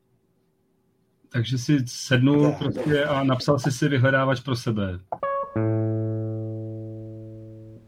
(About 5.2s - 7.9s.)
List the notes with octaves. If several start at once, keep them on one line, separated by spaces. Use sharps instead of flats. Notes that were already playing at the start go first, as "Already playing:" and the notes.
C#5
A2